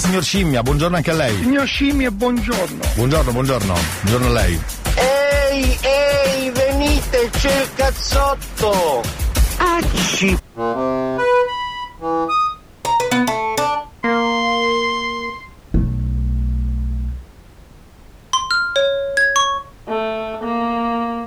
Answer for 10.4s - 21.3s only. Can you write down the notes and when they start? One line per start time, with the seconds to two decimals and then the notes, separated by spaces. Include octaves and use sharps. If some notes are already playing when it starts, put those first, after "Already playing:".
10.56 A#2
10.73 C3
11.18 B4
11.47 B5
12.00 E3
12.29 D#6
12.85 A#5
13.00 B4
13.11 B3
13.27 A3
13.57 D4
14.04 A#3 C6
15.74 B1 A3
18.33 C6
18.51 F6
18.76 C#5
19.17 G#6
19.36 C#6
19.88 A3
20.43 A#3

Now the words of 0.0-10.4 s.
signor Scimmia, buongiorno anche a lei. Signor Scimmia, buongiorno. Buongiorno, buongiorno. Buongiorno a lei. Ehi, ehi, venite, c'è il cazzotto! Ah, ci